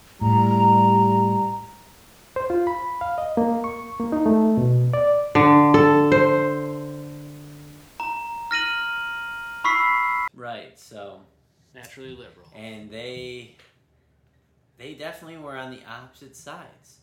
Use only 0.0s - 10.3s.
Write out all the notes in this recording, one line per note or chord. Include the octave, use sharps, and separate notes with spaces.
A2 G3 A#5
C5
F4
B5
F5
D#5
A#3
C#6
A#3
D#4
A3
B2
D5
D3
A4
C5
A#5
F6 A#6 D#7 F#7
B5 C#6 E6 B6 C7